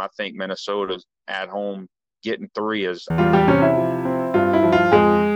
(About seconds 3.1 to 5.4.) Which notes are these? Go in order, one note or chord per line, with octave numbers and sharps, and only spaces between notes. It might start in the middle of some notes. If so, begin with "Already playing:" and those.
Already playing: E2
G3 F4
G3 G4
C3 C#4 C#5
E4 E5
F3
C4
G2 F4
E4
F3
F4
F2 G#3 G#4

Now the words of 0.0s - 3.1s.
I think Minnesota's at home getting three is.